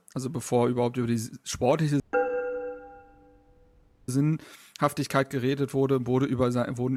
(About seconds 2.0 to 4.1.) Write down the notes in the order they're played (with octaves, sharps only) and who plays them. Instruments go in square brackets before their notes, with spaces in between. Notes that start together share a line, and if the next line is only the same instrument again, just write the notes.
[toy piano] D4 B4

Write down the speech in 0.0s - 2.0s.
Also bevor überhaupt über die sportliche